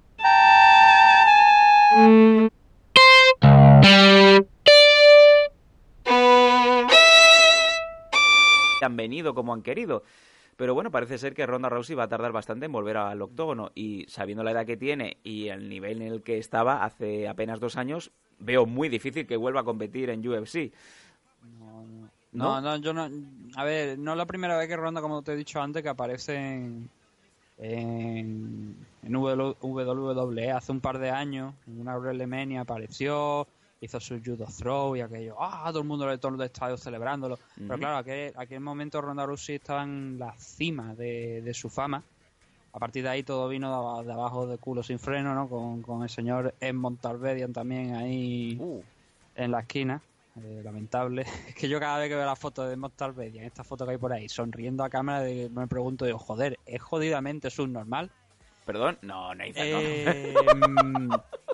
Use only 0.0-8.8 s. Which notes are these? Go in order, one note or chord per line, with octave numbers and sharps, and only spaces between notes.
G5 A5 A#5
G#5
A3
C5
C#2
G3
D5
B3 B4
E5 B6
D6